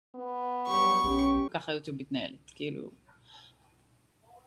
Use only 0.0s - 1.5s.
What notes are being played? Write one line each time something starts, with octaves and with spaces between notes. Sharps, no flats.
B3
G2 F#3 G4 C#6
B1 C#4 G4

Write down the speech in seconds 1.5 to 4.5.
ככה יוטיוב מתנהלת, כאילו.